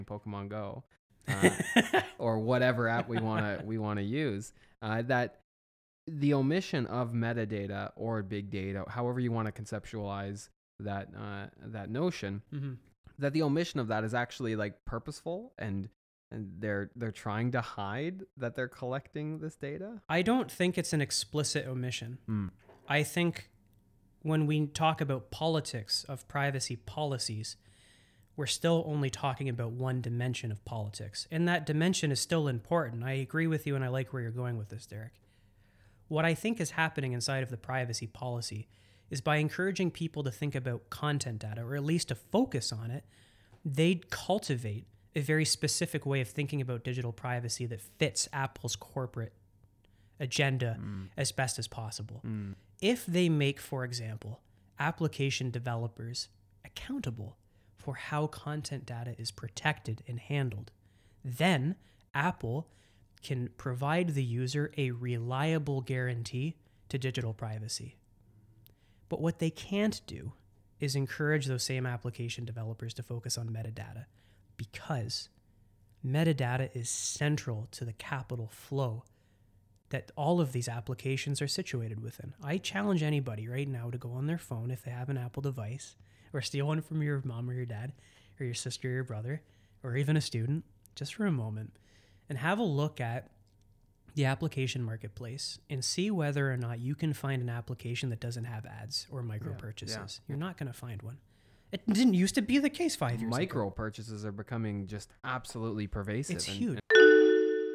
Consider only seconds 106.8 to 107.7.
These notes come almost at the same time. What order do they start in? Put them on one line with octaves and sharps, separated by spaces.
A4 F#4 D#4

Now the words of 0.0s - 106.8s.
Pokemon Go, uh, or whatever app we want to we want to use, uh, that the omission of metadata or big data, however you want to conceptualize that uh, that notion, hmm that the omission of that is actually like purposeful and and they're they're trying to hide that they're collecting this data. I don't think it's an explicit omission. Mm. I think when we talk about politics of privacy policies, we're still only talking about one dimension of politics. And that dimension is still important. I agree with you and I like where you're going with this, Derek. What I think is happening inside of the privacy policy is by encouraging people to think about content data, or at least to focus on it, they cultivate a very specific way of thinking about digital privacy that fits Apple's corporate agenda mm. as best as possible. Mm. If they make, for example, application developers accountable for how content data is protected and handled, then Apple can provide the user a reliable guarantee to digital privacy. But what they can't do is encourage those same application developers to focus on metadata because metadata is central to the capital flow that all of these applications are situated within. I challenge anybody right now to go on their phone if they have an Apple device or steal one from your mom or your dad or your sister or your brother or even a student just for a moment and have a look at the application marketplace and see whether or not you can find an application that doesn't have ads or micro Yeah, purchases. yeah. You're not going to find one. It didn't used to be the case five years ago. Micro purchases are becoming just absolutely pervasive It's and, huge.